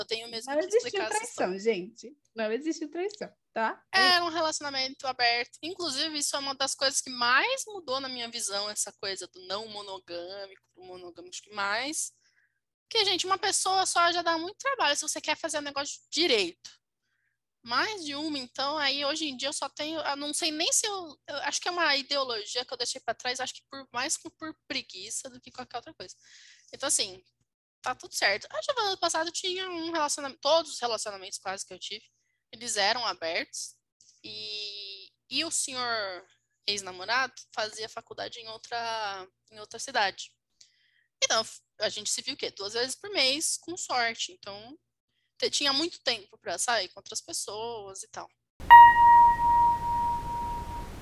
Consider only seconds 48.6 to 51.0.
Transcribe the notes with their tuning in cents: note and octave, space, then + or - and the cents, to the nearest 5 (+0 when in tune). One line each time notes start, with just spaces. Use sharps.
A#5 +25